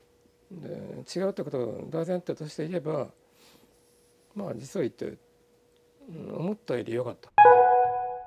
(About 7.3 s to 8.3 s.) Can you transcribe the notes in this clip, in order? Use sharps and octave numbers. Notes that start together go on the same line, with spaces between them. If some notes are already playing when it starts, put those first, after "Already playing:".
G#5
B4
F#5